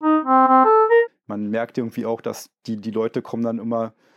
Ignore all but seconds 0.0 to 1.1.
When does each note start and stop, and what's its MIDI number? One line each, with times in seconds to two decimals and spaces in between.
0.03 0.17 63
0.25 0.47 60
0.47 0.62 60
0.65 0.84 69
0.90 1.00 70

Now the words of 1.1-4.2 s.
man merkt irgendwie auch, dass die, die Leute kommen dann immer